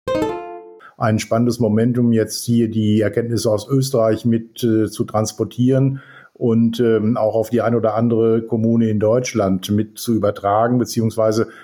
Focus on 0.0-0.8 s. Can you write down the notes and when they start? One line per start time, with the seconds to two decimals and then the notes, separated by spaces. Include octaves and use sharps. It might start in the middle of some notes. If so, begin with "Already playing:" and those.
0.08 C5
0.15 D#4
0.22 A4
0.29 F4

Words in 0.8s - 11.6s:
ein spannendes Momentum, jetzt hier die Erkenntnisse aus Österreich mit äh, zu transportieren und ähm, auch auf die ein oder andere Kommune in Deutschland mit zu übertragen, beziehungsweise